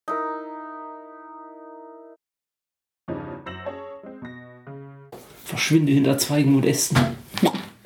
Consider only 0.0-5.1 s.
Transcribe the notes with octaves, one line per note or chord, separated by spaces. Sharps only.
D#4 E4 A#4
E2 G2 C#3 F3 C#4 D#4
F#2 C5 E6 A#6 E7 F#7
C#4 G#4 C#5 A5
G#3 C4
B2 A#6
C#3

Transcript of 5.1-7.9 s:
Verschwinde hinter Zweigen und Ästen.